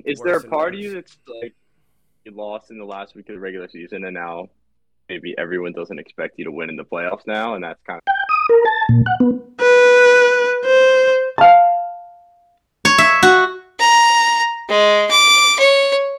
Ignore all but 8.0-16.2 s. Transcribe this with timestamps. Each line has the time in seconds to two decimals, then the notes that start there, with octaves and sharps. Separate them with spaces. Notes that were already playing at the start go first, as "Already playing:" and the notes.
8.07 G5
8.29 D#6
8.49 A#4
8.65 A5
8.89 A#2
9.06 F#5
9.20 B3
9.61 B4
10.66 C5
11.38 F5 A5
12.85 C#5
12.98 E5
13.23 F#4
13.79 A#5
14.69 G#3
15.11 D6
15.59 C#5